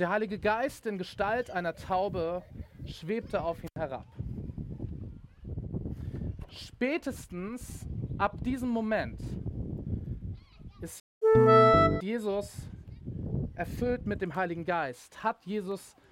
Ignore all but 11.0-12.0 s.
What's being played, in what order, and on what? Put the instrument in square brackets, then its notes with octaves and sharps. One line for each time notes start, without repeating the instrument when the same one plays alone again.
[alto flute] A4
[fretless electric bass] B2 A3
[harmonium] E5
[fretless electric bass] G1 G2 E3